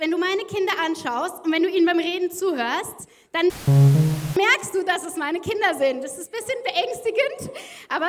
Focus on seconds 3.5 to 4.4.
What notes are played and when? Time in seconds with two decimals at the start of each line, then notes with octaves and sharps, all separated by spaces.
3.67 C#3
3.95 D#3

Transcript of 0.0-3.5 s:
Wenn du meine Kinder anschaust und wenn du ihnen beim Reden zuhörst, dann